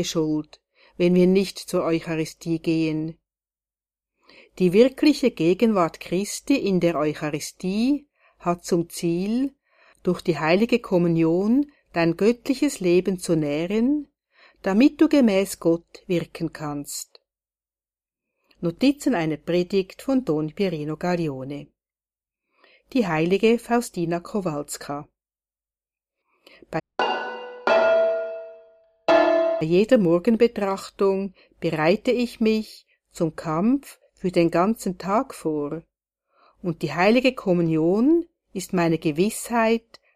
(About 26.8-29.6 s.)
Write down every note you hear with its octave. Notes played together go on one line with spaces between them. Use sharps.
B4 A#5
A#4 D#5 E5
D#4 F4 E5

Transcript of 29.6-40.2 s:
jeder Morgenbetrachtung bereite ich mich zum Kampf für den ganzen Tag vor, und die heilige Kommunion ist meine Gewissheit,